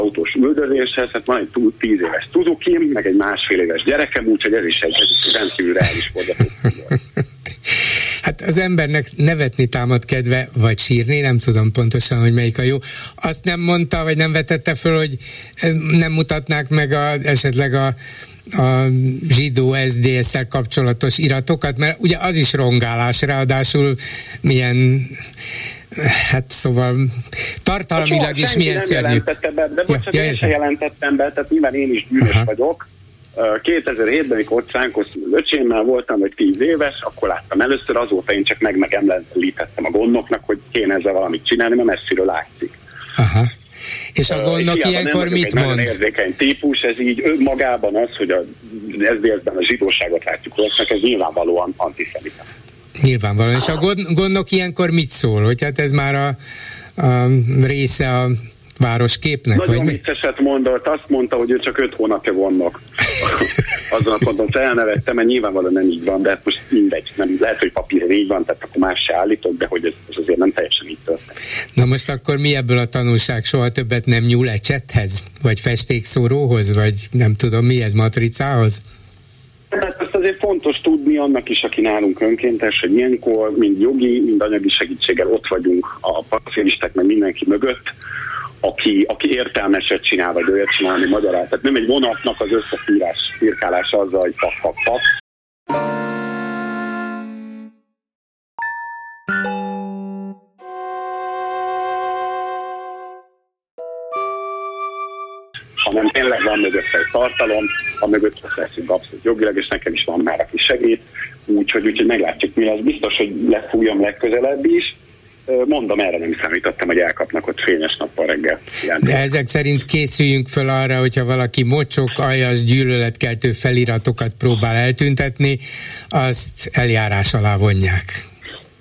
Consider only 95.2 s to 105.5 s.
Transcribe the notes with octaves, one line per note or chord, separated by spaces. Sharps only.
D3 A3 A#3 C#4 F4 A#4 D5
A#5 A6
G3 F6 F#6 A6
B4 G#5
F#4 C5
B4 E5
G4 E5 D6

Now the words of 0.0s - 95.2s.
autós üldözéshez, hát van egy túl tíz éves Tuzuki, meg egy másfél éves gyerekem, úgyhogy ez is egy, egy rendkívül reális. Hát az embernek nevetni támad kedve, vagy sírni, nem tudom pontosan, hogy melyik a jó. Azt nem mondta, vagy nem vetette föl, hogy nem mutatnák meg a, esetleg a a zsidó SZDSZ-szel kapcsolatos iratokat, mert ugye az is rongálás, ráadásul milyen Hát szóval tartalmilag hát is milyen szörnyű. Be, de bocsánat, ja, ja, én sem jelentettem be, tehát nyilván én is bűnös Aha. vagyok. 2007-ben, amikor ott szánkoztam az öcsémmel voltam, vagy 10 éves, akkor láttam először, azóta én csak meg megemlítettem a gondoknak, hogy kéne ezzel valamit csinálni, mert messziről látszik. Aha. És a gondok uh, ilyenkor mit mond? Nagyon érzékeny típus, ez így önmagában az, hogy a SZDSZ-ben a zsidóságot látjuk rossznak, ez nyilvánvalóan antiszemita. Nyilvánvalóan. És a gondok ilyenkor mit szól? Hogy hát ez már a, a része a városképnek? Nagyon vagy vicceset mondott, azt mondta, hogy ő csak öt hónapja vannak. Azon a ponton elnevettem, mert nyilvánvalóan nem így van, de hát most mindegy. Nem, lehet, hogy papír így van, tehát akkor más se állítok, de hogy ez, ez azért nem teljesen így történt. Na most akkor mi ebből a tanulság? Soha többet nem nyúl ecsethez? Vagy festékszóróhoz? Vagy nem tudom mi ez, matricához? Hát ezt azért fontos tudni annak is, aki nálunk önkéntes, hogy ilyenkor mind jogi, mind anyagi segítséggel ott vagyunk a pacientistek, meg mindenki mögött, aki, aki értelmeset csinál, vagy olyat csinálni magyarát. Tehát nem egy vonatnak az összefírás, firkálása azzal, hogy pak, pak, pak,